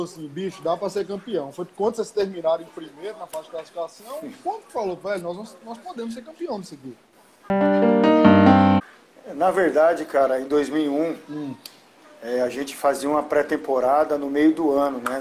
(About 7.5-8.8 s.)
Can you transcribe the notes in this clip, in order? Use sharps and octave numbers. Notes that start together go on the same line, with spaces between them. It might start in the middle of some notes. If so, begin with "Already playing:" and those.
Already playing: G3
D4
A#3
D#4
G2
C4